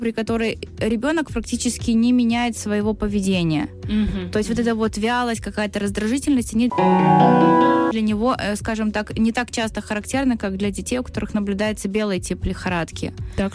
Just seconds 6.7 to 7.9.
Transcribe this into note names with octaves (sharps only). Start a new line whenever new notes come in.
B5
F#3 G#5 A#5
G5 A5
D#3
F#5 G#5
B3 F5 G5
E4
C#4